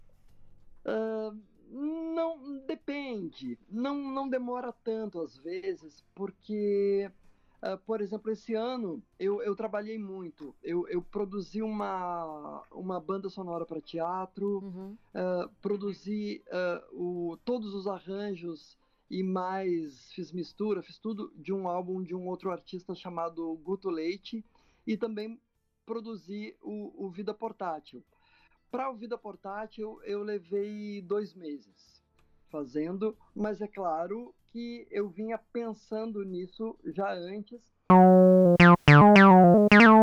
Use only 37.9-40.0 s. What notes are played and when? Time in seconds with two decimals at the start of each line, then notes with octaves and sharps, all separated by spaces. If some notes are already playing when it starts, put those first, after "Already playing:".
Already playing: F#3
38.45 F3
38.60 F3
38.88 D3
39.01 G#3
39.16 G3
39.31 F#3
39.44 F3
39.54 A3
39.57 G#3
39.72 G#3
39.80 A#3
39.86 A3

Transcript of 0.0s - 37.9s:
Uh, não, depende. Não, não demora tanto às vezes, porque Uh, por exemplo, esse ano eu, eu trabalhei muito. Eu, eu produzi uma, uma banda sonora para teatro, uhum. uh, produzi uh, o, todos os arranjos e mais fiz mistura, fiz tudo de um álbum de um outro artista chamado Guto Leite e também produzi o, o Vida Portátil. Para o Vida Portátil eu levei dois meses fazendo, mas é claro que eu vinha pensando nisso já antes